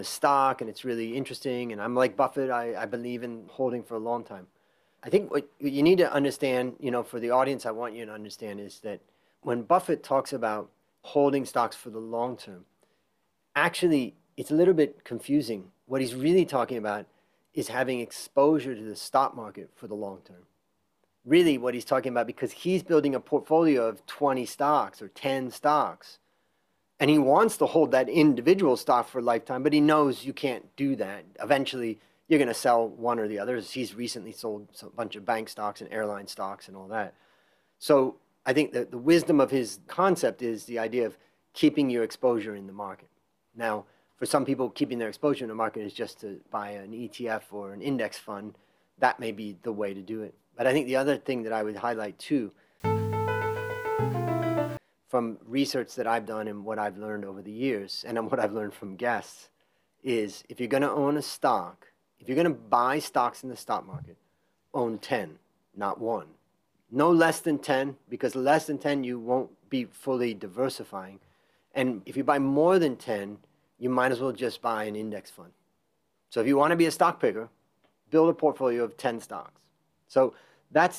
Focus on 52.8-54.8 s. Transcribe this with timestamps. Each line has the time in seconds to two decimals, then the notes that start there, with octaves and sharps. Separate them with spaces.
52.84 G#2 E3 A3 C4 A4
53.13 A4
53.28 B4
53.41 A4
53.56 B4
53.70 B4
53.85 A4
53.99 B2 G#3 C4 G#4
54.14 F4
54.28 E4
54.42 E4
54.57 D4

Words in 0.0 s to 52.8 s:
this stock and it's really interesting. And I'm like Buffett, I, I believe in holding for a long time. I think what you need to understand, you know, for the audience, I want you to understand is that when Buffett talks about holding stocks for the long term, actually, it's a little bit confusing what he's really talking about is having exposure to the stock market for the long term. Really, what he's talking about, because he's building a portfolio of 20 stocks or 10 stocks, and he wants to hold that individual stock for a lifetime, but he knows you can't do that. Eventually, you're going to sell one or the other. He's recently sold a bunch of bank stocks and airline stocks and all that. So I think that the wisdom of his concept is the idea of keeping your exposure in the market. Now, for some people, keeping their exposure in the market is just to buy an ETF or an index fund. That may be the way to do it. But I think the other thing that I would highlight too,